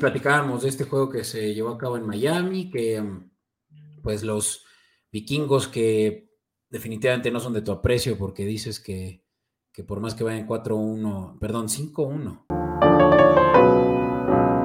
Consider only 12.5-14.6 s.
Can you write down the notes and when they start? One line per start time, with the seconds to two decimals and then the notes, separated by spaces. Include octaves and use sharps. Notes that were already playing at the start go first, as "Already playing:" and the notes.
Already playing: D#2 D3 F3
12.82 D#2 D3 F3 D5
13.00 C#5
13.12 D5
13.19 C#5
13.37 C5
13.54 C#2 B2 F#3 B4
14.28 C#2 B2 F#3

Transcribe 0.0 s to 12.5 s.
platicábamos de este juego que se llevó a cabo en Miami, que pues los vikingos que definitivamente no son de tu aprecio porque dices que que por más que vayan 4-1, perdón, 5-1.